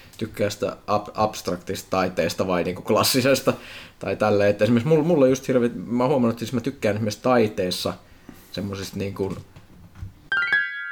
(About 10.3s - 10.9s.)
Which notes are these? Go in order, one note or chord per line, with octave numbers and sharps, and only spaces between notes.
G6
F6
B6
C#7
G#6